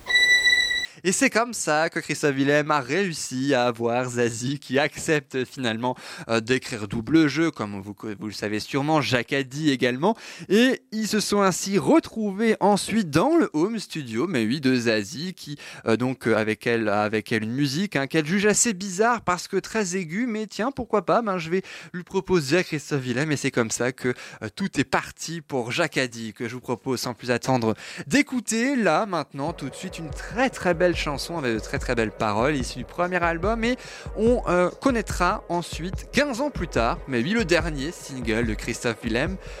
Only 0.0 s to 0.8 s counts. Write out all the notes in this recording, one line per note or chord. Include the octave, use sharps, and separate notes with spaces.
B6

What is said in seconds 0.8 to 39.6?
Et c'est comme ça que Christophe Willem a réussi à avoir Zazie qui accepte finalement euh, d'écrire double jeu, comme vous, vous le savez sûrement, Jacques a dit également. Et ils se sont ainsi retrouvés ensuite dans le home studio, mais oui, de Zazie, qui euh, donc euh, avec elle, avec elle une musique hein, qu'elle juge assez bizarre parce que très aiguë, mais tiens, pourquoi pas, ben, je vais lui proposer à Christophe Willem et c'est comme ça que euh, tout est parti pour Addy, que je vous propose sans plus attendre d'écouter là maintenant tout de suite une très très belle chanson avec de très très belles paroles issue du premier album et on euh, connaîtra ensuite 15 ans plus tard, mais oui le dernier single de Christophe Willem,